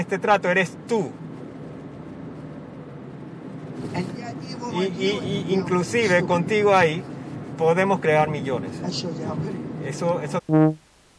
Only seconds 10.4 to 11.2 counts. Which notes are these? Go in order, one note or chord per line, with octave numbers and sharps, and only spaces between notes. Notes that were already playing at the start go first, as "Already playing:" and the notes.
D#3